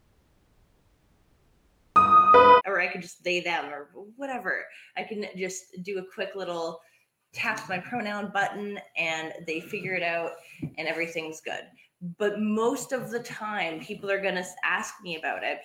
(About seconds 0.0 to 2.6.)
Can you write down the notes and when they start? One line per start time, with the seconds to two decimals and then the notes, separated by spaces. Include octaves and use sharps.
1.96 D#6
2.34 B4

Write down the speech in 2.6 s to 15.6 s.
Or I could just they, them, or whatever. I can just do a quick little tap my pronoun button and they figure it out and everything's good. But most of the time, people are going to ask me about it.